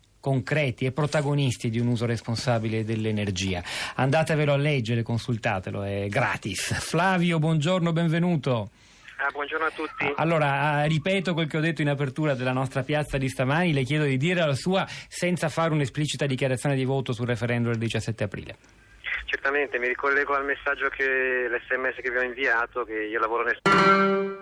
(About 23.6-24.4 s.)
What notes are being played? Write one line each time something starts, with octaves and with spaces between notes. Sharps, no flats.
G3
F#2
G3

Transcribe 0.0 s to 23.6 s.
concreti e protagonisti di un uso responsabile dell'energia. Andatevelo a leggere, consultatelo, è gratis. Flavio, buongiorno, benvenuto. Ah, buongiorno a tutti. Allora, eh, ripeto quel che ho detto in apertura della nostra piazza di stamani, le chiedo di dire la sua senza fare un'esplicita dichiarazione di voto sul referendum del 17 aprile. Certamente, mi ricollego al messaggio che l'SMS che vi ho inviato, che io lavoro nel